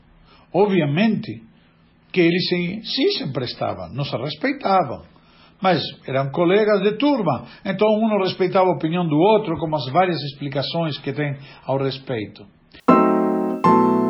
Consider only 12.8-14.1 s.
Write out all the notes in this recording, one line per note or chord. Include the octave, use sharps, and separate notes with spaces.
F#3 A3 C4 D#4 C6 E6
B2 F#3 A3 E4 A5 C6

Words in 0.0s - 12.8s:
Obviamente que eles sim, se emprestavam, não se respeitavam, mas eram colegas de turma, então um respeitava a opinião do outro, como as várias explicações que tem ao respeito.